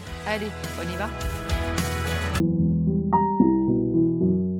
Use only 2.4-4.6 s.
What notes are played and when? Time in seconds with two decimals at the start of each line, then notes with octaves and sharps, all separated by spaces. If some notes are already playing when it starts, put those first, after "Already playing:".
Already playing: F#1 E2
2.59 E1
2.87 G3
3.13 G3 A#5
3.40 C2
3.68 B2
3.94 E3
4.21 F#2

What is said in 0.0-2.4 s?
Allez, on y va